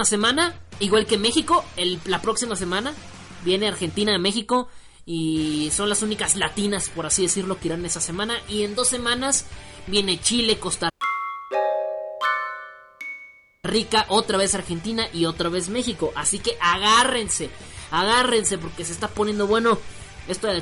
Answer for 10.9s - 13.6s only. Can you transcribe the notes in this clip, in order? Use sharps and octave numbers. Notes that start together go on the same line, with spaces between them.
C#6 E6 F6 C7
G4 C5 C#5 D#5 G#5
C6 D6 E6 F#6 A6 C#7
C#7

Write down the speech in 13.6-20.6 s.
Rica, otra vez Argentina y otra vez México. Así que agárrense, agárrense porque se está poniendo bueno esto de la